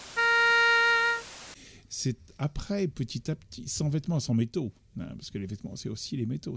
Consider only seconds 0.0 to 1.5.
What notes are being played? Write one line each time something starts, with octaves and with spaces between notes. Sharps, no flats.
A#4